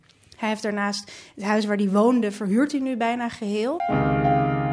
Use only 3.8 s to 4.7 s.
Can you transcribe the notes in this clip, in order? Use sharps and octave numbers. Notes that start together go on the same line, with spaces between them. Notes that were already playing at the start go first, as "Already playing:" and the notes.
Already playing: F5 G5
C#2 C3 D#3 G#3
F5 G5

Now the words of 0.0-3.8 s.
Hij heeft daarnaast het huis waar hij woonde, verhuurt hij nu bijna geheel.